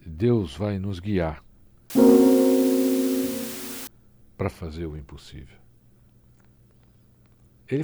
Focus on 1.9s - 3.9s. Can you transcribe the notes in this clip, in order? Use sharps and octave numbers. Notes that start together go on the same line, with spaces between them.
A#3 C4 C#4 F#4 A#4 C5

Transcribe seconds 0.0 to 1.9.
Deus vai nos guiar